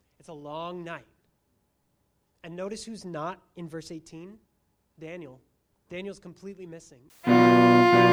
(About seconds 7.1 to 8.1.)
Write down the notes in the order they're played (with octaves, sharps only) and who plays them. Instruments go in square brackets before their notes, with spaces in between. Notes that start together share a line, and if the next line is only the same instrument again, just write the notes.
[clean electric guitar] B2 F#3 B3 D4 F#4 [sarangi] F4
[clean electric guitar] B2 F#3 B3 D4 F#4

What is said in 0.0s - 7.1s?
It's a long night. And notice who's not in verse 18? Daniel. Daniel's completely missing.